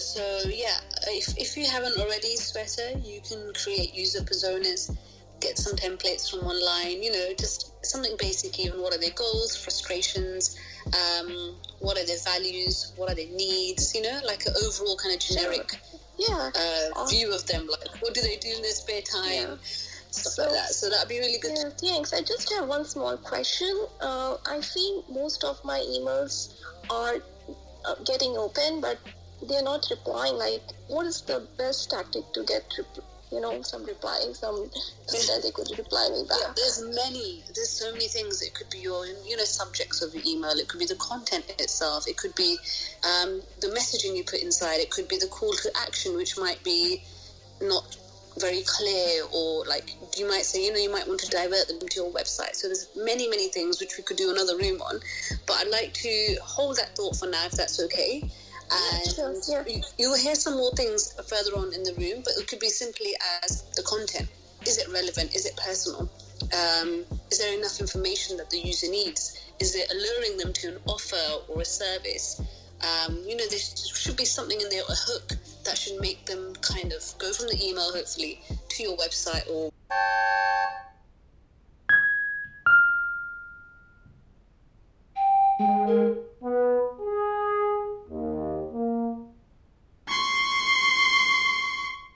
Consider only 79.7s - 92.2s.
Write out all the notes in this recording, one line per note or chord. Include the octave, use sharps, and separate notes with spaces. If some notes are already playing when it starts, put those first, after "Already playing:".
C#5 G5 A5
G#6
F6
G5
G#3 G5
A#4
B3
G#4
D#2
A#3
C6 C#6